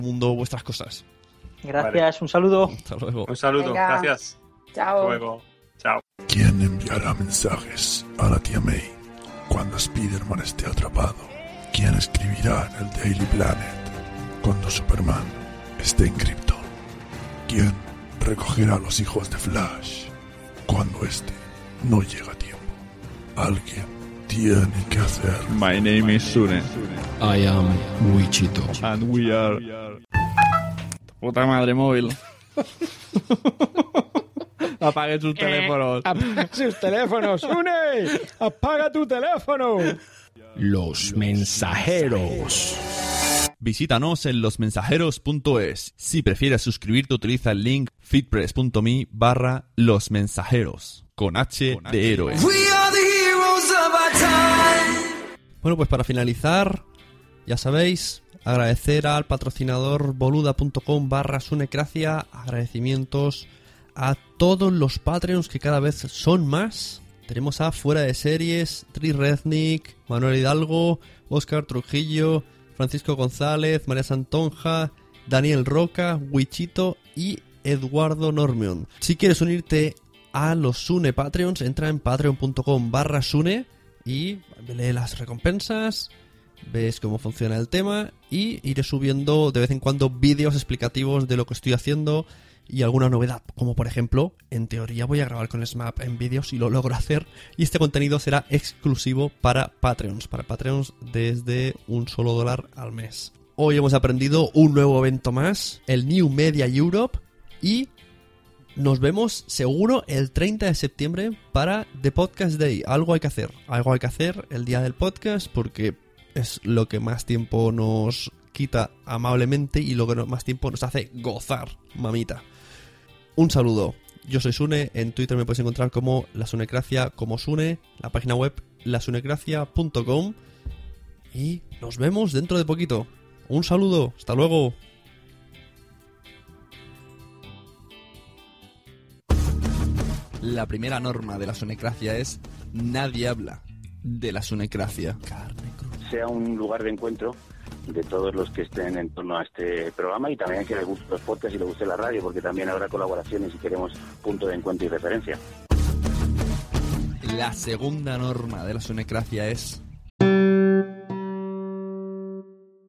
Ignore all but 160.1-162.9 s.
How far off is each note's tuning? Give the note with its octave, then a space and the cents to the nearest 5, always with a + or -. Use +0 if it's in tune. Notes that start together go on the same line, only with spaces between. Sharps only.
G3 -30
G3 -35